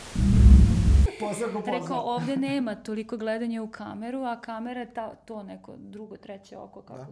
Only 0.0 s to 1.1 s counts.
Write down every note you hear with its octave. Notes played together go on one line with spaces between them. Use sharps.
A#2 G3
G#1 C#2
F3
F#1
C#2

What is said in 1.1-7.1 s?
Posao ko Rekao, ovde nema toliko gledanja u kameru, a kamera je ta, to neko drugo, treće oko, kako da.